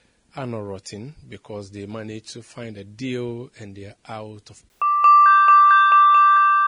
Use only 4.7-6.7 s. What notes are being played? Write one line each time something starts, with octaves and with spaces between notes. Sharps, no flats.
D6
D6
G6
D6
G6
D6
D6
G6